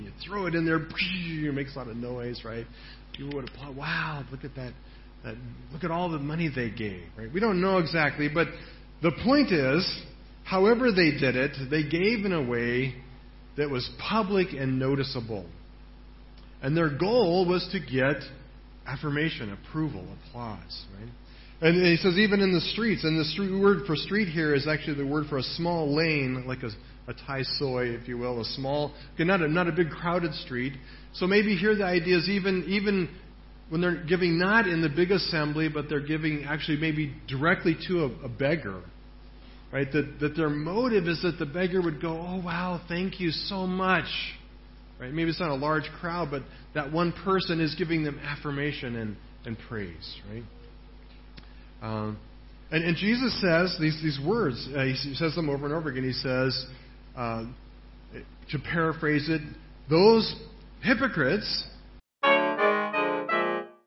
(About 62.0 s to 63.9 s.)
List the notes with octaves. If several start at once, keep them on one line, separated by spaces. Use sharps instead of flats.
D3 F#3 A3 C#5
D#3 G#3 D5
D3 F3 G#3 D#5
A#2 F3 G#3 E5